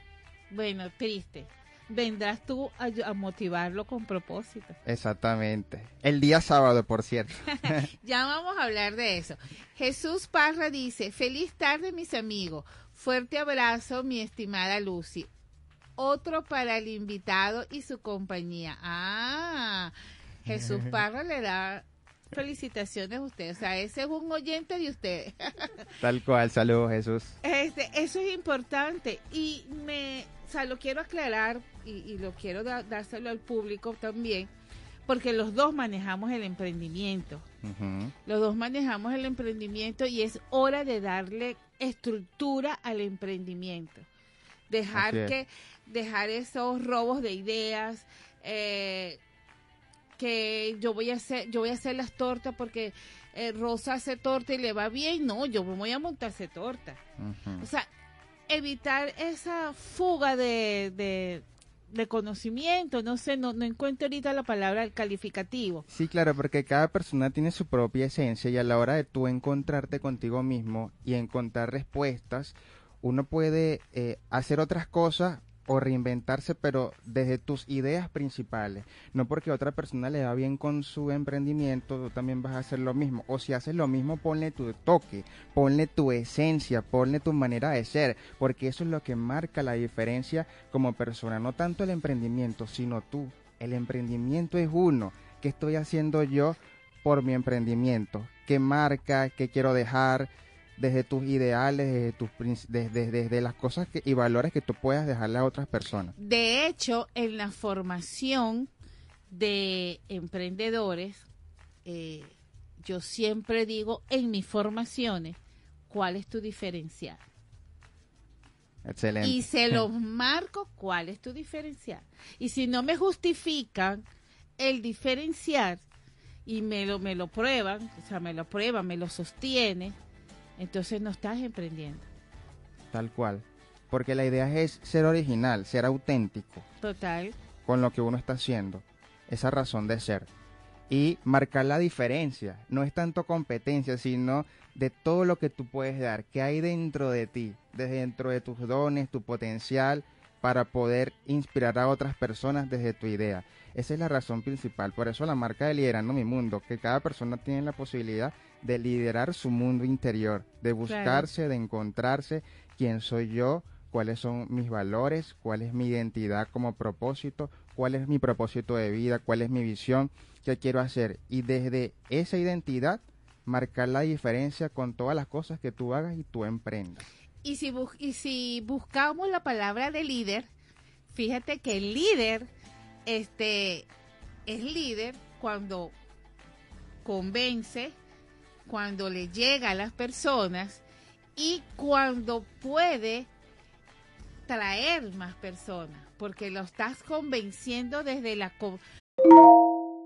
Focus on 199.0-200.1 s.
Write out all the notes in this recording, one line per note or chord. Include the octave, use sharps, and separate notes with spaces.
C5
E4
A#5
E5
F5